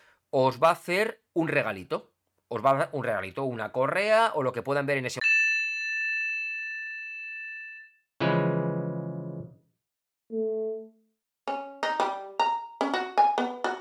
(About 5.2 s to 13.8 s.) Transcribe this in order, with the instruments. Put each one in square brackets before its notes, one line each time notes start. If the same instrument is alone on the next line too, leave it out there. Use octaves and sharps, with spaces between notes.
[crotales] A6 E7
[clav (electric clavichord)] C#3 E3 F3 G#3 B4
[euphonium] A3
[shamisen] C#4
D#4
G3
A#5
C#4
F#4
G#5
B3
F#4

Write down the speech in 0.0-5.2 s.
os va a hacer un regalito. Os va a dar un regalito, una correa o lo que puedan ver en ese